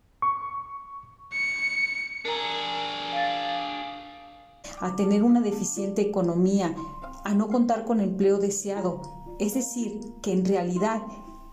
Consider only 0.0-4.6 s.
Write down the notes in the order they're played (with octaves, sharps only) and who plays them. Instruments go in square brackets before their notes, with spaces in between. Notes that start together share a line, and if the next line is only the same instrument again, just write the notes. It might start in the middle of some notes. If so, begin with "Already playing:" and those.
[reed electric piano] C#6
[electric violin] C#7
[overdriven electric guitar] D4 G#4 [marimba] A#4 A#5
[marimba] F5 A6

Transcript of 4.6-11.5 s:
a tener una deficiente economía, a no contar con empleo deseado. Es decir, que en realidad